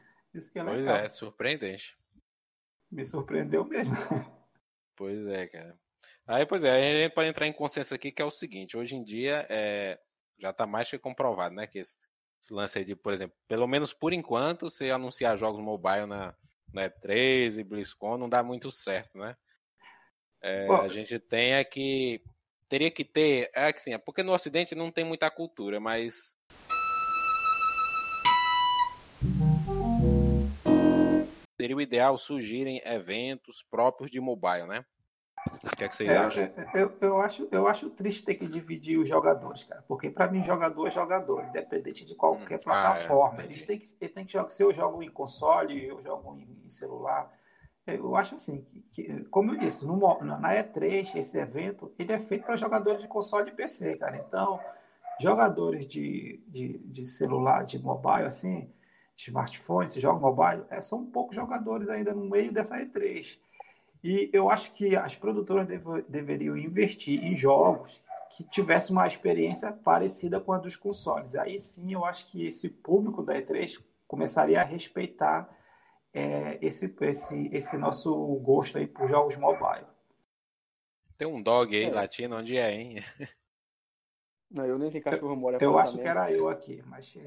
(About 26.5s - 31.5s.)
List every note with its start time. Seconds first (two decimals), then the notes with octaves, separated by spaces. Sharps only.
26.69 E6
28.26 B5
29.21 C2 D3 F#3
29.37 D#3
29.65 F#1 G4
29.81 A#3
29.98 C#2 C3 E3 A#3
30.66 F1 D#4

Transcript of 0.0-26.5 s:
Isso que é legal. Pois é, surpreendente. Me surpreendeu mesmo. Pois é, cara. Aí, pois é, a gente pode entrar em consenso aqui que é o seguinte, hoje em dia é, já está mais que comprovado, né? Que esse, esse, lance aí de, por exemplo, pelo menos por enquanto, você anunciar jogos mobile na, né, 13, BlizzCon, não dá muito certo, né? É, a gente tem é que teria que ter, é que sim, é porque no Ocidente não tem muita cultura, mas